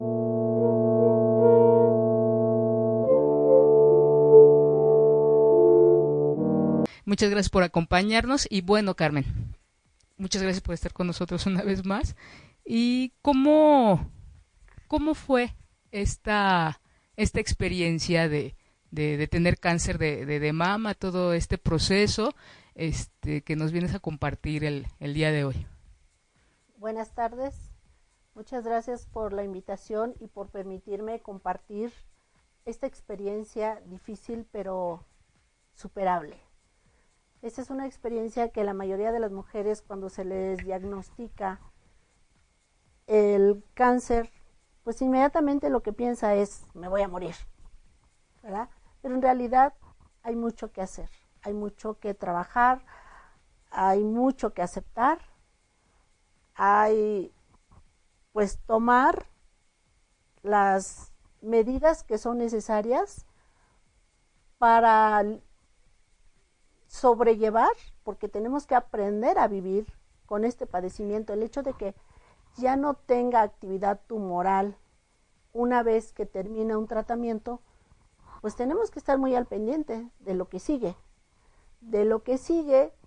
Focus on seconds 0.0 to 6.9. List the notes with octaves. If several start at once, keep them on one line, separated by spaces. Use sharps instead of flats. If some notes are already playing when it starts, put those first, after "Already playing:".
Already playing: A#2 A3
A#4
A#4
A#4
D2 D3 A3 C5
C5
F4
A4
G4
F4
G2 D#3 G3 A#3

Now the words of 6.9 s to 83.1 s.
Muchas gracias por acompañarnos y bueno, Carmen, muchas gracias por estar con nosotros una vez más. ¿Y cómo, cómo fue esta, esta experiencia de, de, tener cáncer de, de, mama, todo este proceso este, que nos vienes a compartir el, el día de hoy? Buenas tardes. Muchas gracias por la invitación y por permitirme compartir esta experiencia difícil pero superable. Esta es una experiencia que la mayoría de las mujeres cuando se les diagnostica el cáncer, pues inmediatamente lo que piensa es, me voy a morir, ¿verdad? Pero en realidad hay mucho que hacer, hay mucho que trabajar, hay mucho que aceptar, hay pues tomar las medidas que son necesarias para sobrellevar, porque tenemos que aprender a vivir con este padecimiento. El hecho de que ya no tenga actividad tumoral una vez que termina un tratamiento, pues tenemos que estar muy al pendiente de lo que sigue. De lo que sigue,